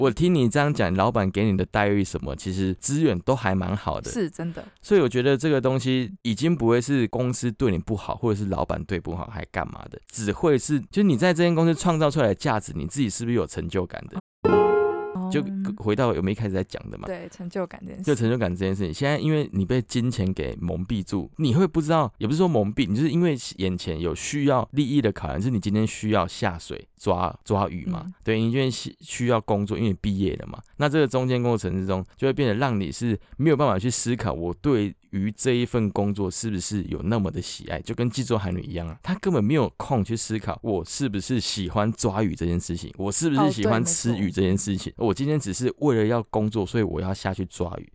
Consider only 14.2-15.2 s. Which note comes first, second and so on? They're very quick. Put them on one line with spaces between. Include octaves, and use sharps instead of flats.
A4 F4 G#4